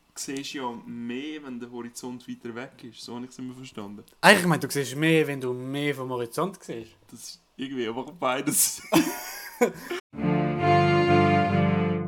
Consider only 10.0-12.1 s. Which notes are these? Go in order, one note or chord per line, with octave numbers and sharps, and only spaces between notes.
D2 D3 F3
G2 D3 F3 F4
G2 D3 F3
G2 D3 F3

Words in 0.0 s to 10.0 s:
siehst ja mehr, wenn der Horizont weiter weg ist. So habe ich es immer verstanden. Eigentlich meine, du siehst mehr, wenn du mehr vom Horizont siehst. Das ist irgendwie aber beides. Weil